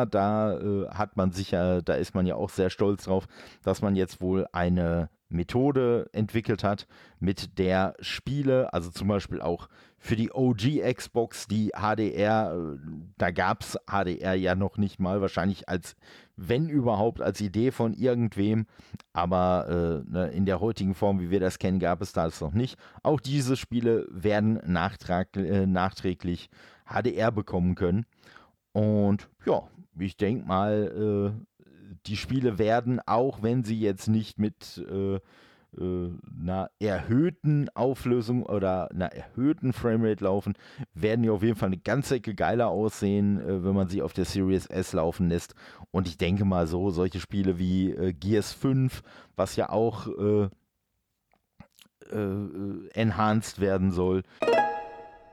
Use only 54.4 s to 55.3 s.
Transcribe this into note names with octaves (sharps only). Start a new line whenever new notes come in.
D#5
A#4
E5
G#5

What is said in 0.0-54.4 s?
Da äh, hat man sicher, da ist man ja auch sehr stolz drauf, dass man jetzt wohl eine Methode entwickelt hat, mit der Spiele, also zum Beispiel auch für die OG Xbox, die HDR, äh, da gab es HDR ja noch nicht mal, wahrscheinlich als, wenn überhaupt, als Idee von irgendwem, aber äh, ne, in der heutigen Form, wie wir das kennen, gab es das noch nicht. Auch diese Spiele werden äh, nachträglich HDR bekommen können. Und ja, ich denke mal, äh, die Spiele werden, auch wenn sie jetzt nicht mit äh, äh, einer erhöhten Auflösung oder einer erhöhten Framerate laufen, werden die auf jeden Fall eine ganze Ecke geiler aussehen, äh, wenn man sie auf der Series S laufen lässt. Und ich denke mal so, solche Spiele wie äh, Gears 5, was ja auch äh, äh, enhanced werden soll,